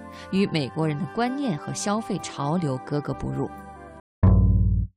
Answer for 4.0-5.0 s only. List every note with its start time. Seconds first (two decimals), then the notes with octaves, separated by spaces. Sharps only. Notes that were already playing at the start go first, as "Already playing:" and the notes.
4.23 A1 F#2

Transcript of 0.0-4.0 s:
与美国人的观念和消费潮流格格不入，